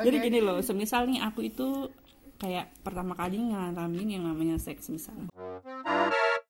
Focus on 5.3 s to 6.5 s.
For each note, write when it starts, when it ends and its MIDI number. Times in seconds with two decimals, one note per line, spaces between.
5.34 5.57 42
5.65 5.81 60
5.85 6.08 43
5.85 6.08 62
5.85 6.08 64
5.85 6.08 65
5.85 6.08 82
6.10 6.36 70
6.10 6.36 73
6.10 6.36 76
6.10 6.36 81
6.10 6.36 89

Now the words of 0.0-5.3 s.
Jadi gini loh, semisal nih aku itu kayak pertama kali ngalamin yang namanya seks misalnya.